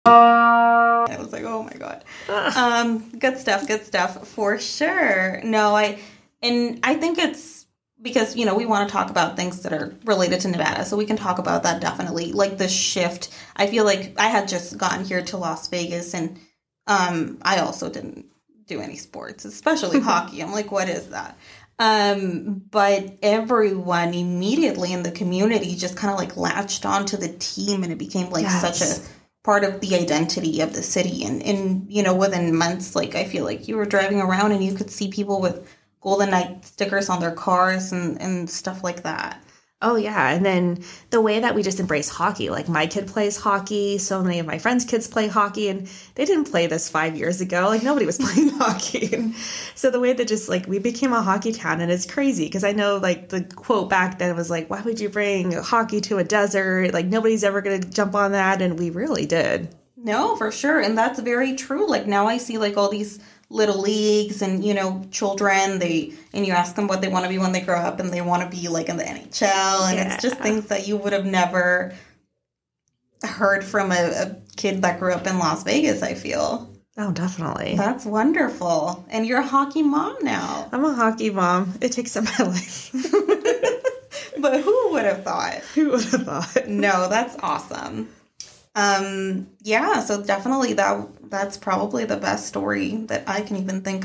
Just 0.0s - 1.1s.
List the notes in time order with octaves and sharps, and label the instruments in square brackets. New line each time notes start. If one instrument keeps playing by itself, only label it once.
[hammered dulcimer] A#3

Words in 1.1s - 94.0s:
And I was like, oh my God. um, good stuff, good stuff for sure. No, I, and I think it's, because you know we want to talk about things that are related to Nevada, so we can talk about that definitely. Like the shift, I feel like I had just gotten here to Las Vegas, and um, I also didn't do any sports, especially hockey. I'm like, what is that? Um, but everyone immediately in the community just kind of like latched onto the team, and it became like Yes. such a part of the identity of the city. And and you know, within months, like I feel like you were driving around and you could see people with Golden Knight stickers on their cars and, and stuff like that. Oh yeah, and then the way that we just embrace hockey. Like my kid plays hockey, so many of my friends' kids play hockey, and they didn't play this five years ago. Like nobody was playing hockey. And so the way that just like we became a hockey town, and it's crazy because I know like the quote back then was like, "Why would you bring hockey to a desert? Like nobody's ever to jump on that," and we really did. No, for sure. And that's very true. Like now I see like all these little leagues and you know children they and you ask them what they want to be when they grow up and they want to be like in the NHL and it's just things that you would have never heard from a, a kid that grew up in Las Vegas I feel Oh, definitely. that's wonderful and you're a hockey mom now I'm a hockey mom. It takes up my life. but who would have thought Who would have thought? no that's awesome um yeah so definitely that that's probably the best story that i can even think